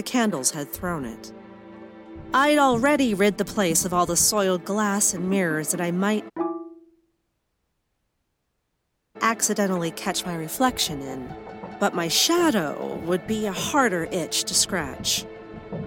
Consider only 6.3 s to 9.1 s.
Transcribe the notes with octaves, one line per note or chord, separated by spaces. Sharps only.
E4 F4 E5 G#5 D6